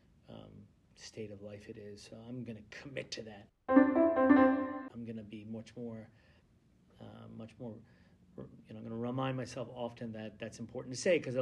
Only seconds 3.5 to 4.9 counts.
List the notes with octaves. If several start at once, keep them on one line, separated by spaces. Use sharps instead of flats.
C4
D4
E4
C4
D4
C4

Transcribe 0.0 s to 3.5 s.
um, state of life it is. So I'm going to commit to that.